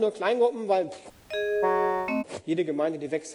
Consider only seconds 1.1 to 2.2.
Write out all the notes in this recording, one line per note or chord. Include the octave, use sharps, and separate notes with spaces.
G#4 D#5
F#3
A3 C4 D#5